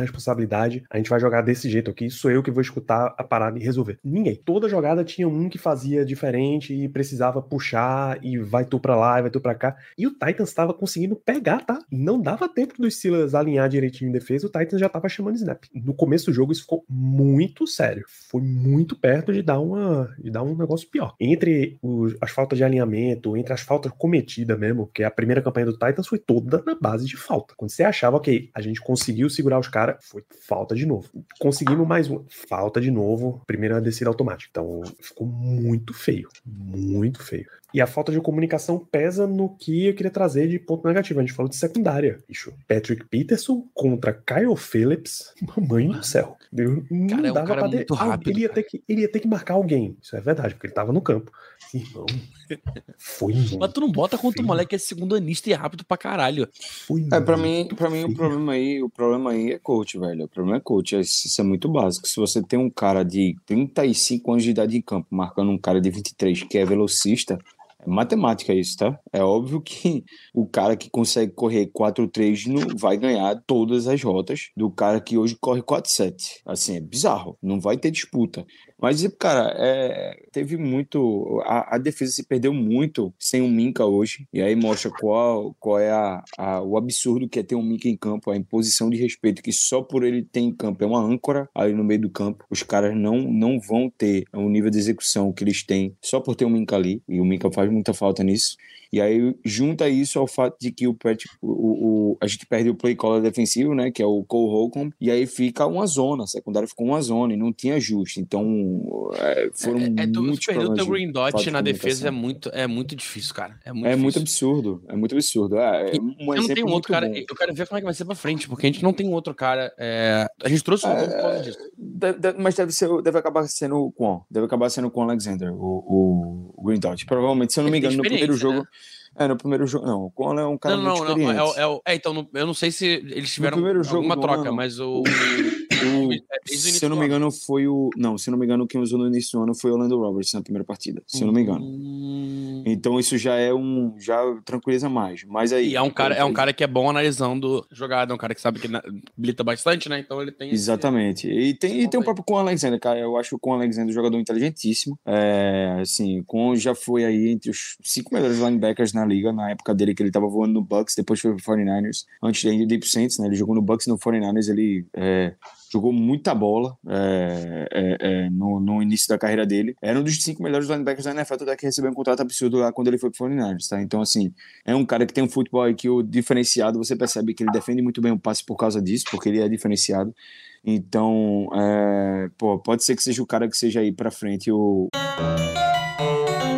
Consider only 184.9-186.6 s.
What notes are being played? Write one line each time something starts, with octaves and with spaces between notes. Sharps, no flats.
C#4
E2
D5
F4
B5
D3
F#4
C4